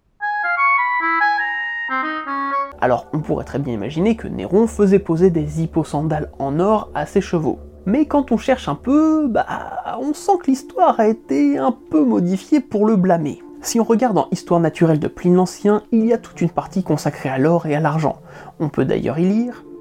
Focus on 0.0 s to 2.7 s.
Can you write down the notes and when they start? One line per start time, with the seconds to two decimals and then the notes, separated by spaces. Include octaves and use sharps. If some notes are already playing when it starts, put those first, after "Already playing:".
0.22 G#5
0.44 F5
0.58 C#6
0.78 B5
1.02 E4
1.21 G#5
1.39 A#5
1.90 C4
2.03 D#4
2.27 C#4
2.52 C#5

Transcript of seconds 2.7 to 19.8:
Alors on pourrait très bien imaginer que Néron faisait poser des hyposandales en or à ses chevaux. Mais quand on cherche un peu, bah, on sent que l'histoire a été un peu modifiée pour le blâmer. Si on regarde en Histoire naturelle de Pline l'Ancien, il y a toute une partie consacrée à l'or et à l'argent. On peut d'ailleurs y lire